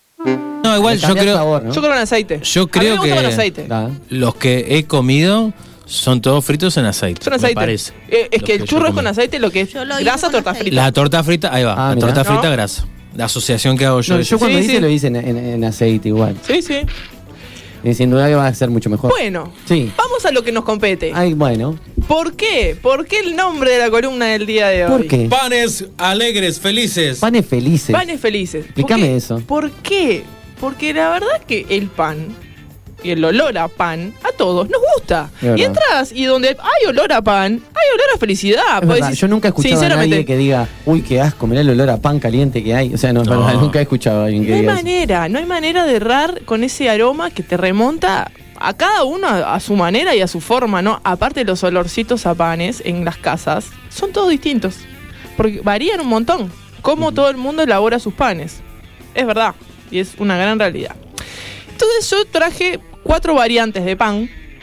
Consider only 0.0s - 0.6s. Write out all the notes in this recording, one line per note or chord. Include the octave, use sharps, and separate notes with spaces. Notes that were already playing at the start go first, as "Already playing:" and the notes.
E4
C3 D4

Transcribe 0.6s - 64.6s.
No, igual yo creo, sabor, ¿no? Yo creo en aceite. Yo creo me que- con aceite. Los que he comido son todos fritos en aceite. Son me aceite. parece. Eh, es que el churro es con aceite, lo que es lo grasa, con torta aceite. frita. La torta frita, ahí va. Ah, la mirá. torta frita ¿No? grasa. La asociación que hago yo. no, yo cuando Sí, hice sí. lo hice en, en- en aceite igual. Sí, sí. Y sin duda que va a ser mucho mejor. Bueno, Sí. vamos a lo que nos compete. Ay, bueno. ¿Por qué? ¿Por qué el nombre de la columna del día de hoy? ¿Por qué? Panes alegres, felices. Panes felices. Panes felices. Explícame eso. ¿Por qué? Porque la verdad es que el pan y el olor a pan a todos nos gusta. Y entras y donde hay olor a pan, hay olor a felicidad. Es verdad, yo nunca he escuchado a nadie que diga, uy, qué asco, mirá el olor a pan caliente que hay. O sea, no, es No. verdad, nunca he escuchado a alguien que No hay diga eso. manera, no hay manera de errar con ese aroma que te remonta a cada uno a, a su manera y a su forma, ¿no? Aparte los olorcitos a panes en las casas son todos distintos. Porque varían un montón. Cómo todo el mundo elabora sus panes. Es verdad. Y es una gran realidad. Entonces yo traje cuatro variantes de pan.